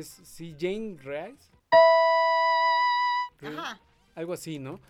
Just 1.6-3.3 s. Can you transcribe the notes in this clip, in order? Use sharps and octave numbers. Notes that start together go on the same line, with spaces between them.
E5 B5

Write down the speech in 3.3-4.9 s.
Ajá. Algo así, ¿no?